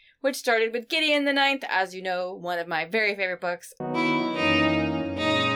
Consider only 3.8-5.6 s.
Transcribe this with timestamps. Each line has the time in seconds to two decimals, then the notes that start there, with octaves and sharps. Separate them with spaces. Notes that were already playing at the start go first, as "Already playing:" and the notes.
Already playing: D#3 F#3 B3 D#4 F#4
3.95 E4
4.35 F#2 E3 A#3 C#4 D#4
5.18 A#2 G#3 C#4 D#4